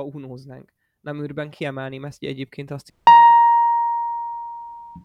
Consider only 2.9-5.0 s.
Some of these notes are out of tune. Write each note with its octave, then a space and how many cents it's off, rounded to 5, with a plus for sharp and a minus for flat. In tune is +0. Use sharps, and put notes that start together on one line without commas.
A#5 +10